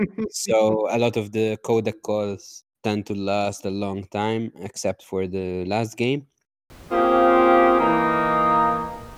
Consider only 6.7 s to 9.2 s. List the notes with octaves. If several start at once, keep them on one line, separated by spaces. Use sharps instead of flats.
A#3 C4 C#4 F4 G4 G#4
E3 A#3 D#4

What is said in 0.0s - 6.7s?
so a lot of the codec calls tend to last a long time, except for the last game.